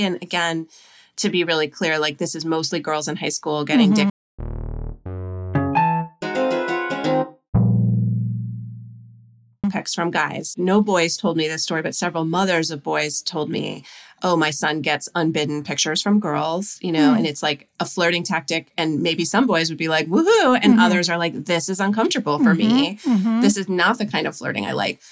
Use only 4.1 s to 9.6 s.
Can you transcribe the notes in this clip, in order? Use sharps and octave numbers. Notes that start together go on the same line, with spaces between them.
D#1
F#2
C#3
E3 G#5 A5
G#3 D#4 F#4
C4 A4 D#5 F5
F4 G#4 B4 E5
F4 C#5 F#5
G#3 C#4
D#3 C4 D#4
A#2 F3 G3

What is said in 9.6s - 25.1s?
dick pics from guys. No boys told me this story, but several mothers of boys told me, oh, my son gets unbidden pictures from girls, you know, mm. and it's like a flirting tactic. And maybe some boys would be like, woohoo. And mm-hmm. others are like, this is uncomfortable for mm-hmm. me. Mm-hmm. This is not the kind of flirting I like.